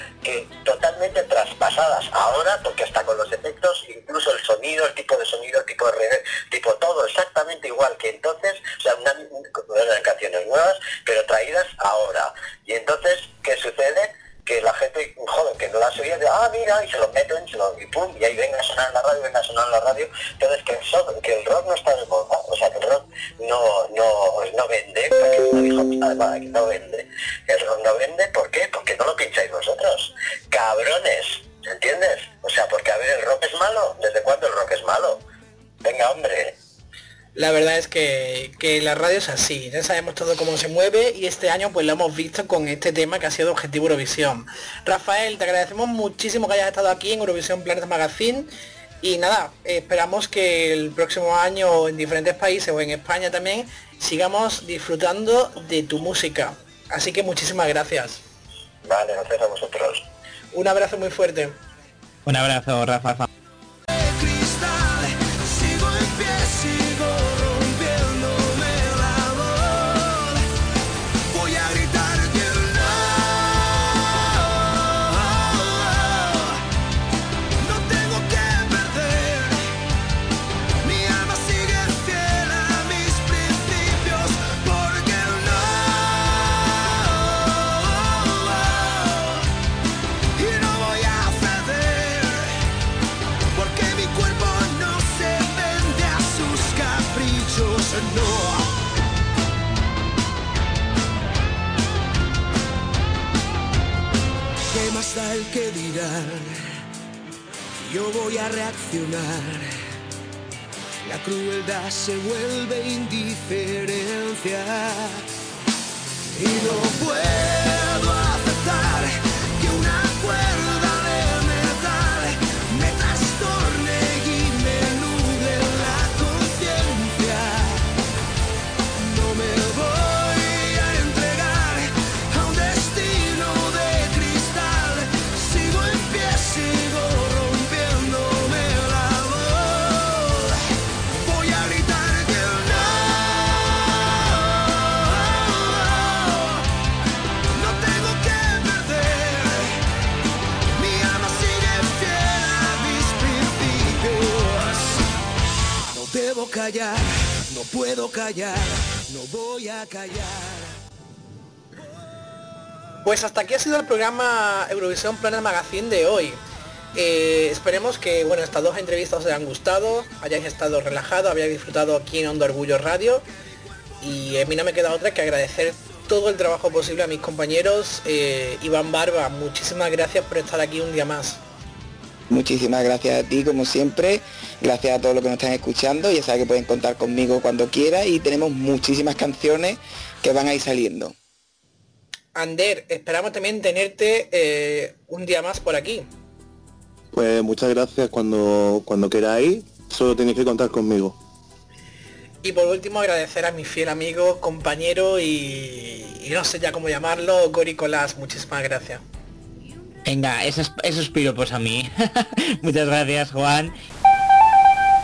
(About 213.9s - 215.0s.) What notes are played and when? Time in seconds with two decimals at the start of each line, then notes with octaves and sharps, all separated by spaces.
214.05 G5
214.29 G5
214.41 A5
214.53 G5
214.65 G5
214.77 G5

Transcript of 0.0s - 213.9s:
que totalmente traspasadas ahora, porque hasta con los efectos, incluso el el tipo de sonido, el tipo de reverb, tipo todo exactamente igual que entonces, o sea, una, eran canciones nuevas, pero traídas ahora. Y entonces, ¿qué sucede? que la gente joven que no las oía de ah mira y se lo meten y pum y ahí venga a sonar en la radio venga a sonar en la radio entonces que el, so- que el rock no está de moda o sea que el rock no no no vende porque no dijo que no vende el rock no vende ¿por qué? porque no lo pincháis vosotros cabrones ¿entiendes? La verdad es que, que la radio es así, ya sabemos todo cómo se mueve y este año pues lo hemos visto con este tema que ha sido Objetivo Eurovisión. Rafael, te agradecemos muchísimo que hayas estado aquí en Eurovisión Planet Magazine y nada, esperamos que el próximo año en diferentes países o en España también sigamos disfrutando de tu música. Así que muchísimas gracias. vale, gracias a vosotros Un abrazo muy fuerte. Un abrazo, Rafa. Sigo Yo voy a reaccionar. La crueldad se vuelve indiferencia. Y no puedo aceptar no puedo callar, no voy a callar. Pues hasta aquí ha sido el programa Eurovisión Planet Magazine de hoy. Eh, esperemos que bueno estas dos entrevistas os hayan gustado, hayáis estado relajados, habéis disfrutado aquí en Onda Orgullo Radio. Y a mí no me queda otra que agradecer todo el trabajo posible a mis compañeros. Eh, Iván Barba, muchísimas gracias por estar aquí un día más. Muchísimas gracias a ti, como siempre. Gracias a todos los que nos están escuchando. Ya saben que pueden contar conmigo cuando quiera y tenemos muchísimas canciones que van a ir saliendo. Ander, esperamos también tenerte eh, un día más por aquí. Pues muchas gracias cuando, cuando queráis, solo tenéis que contar conmigo. Y por último agradecer a mi fiel amigo, compañero y, y no sé ya cómo llamarlo, Gori Colas. Muchísimas gracias. Venga, esos, esos piropos a mí. Muchas gracias, Juan.